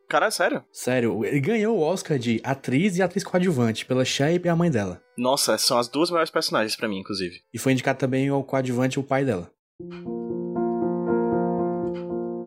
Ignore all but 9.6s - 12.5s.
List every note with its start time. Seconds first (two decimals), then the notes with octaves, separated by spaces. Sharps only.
9.79 F3
10.05 A#3 F4 A#4
10.30 F3
10.55 A#3 F4 A#4
10.82 F3
11.06 A#3 F4 A#4
11.32 F3
11.58 A#3 F4 A#4
11.83 F3
12.09 A#3 F4 A#4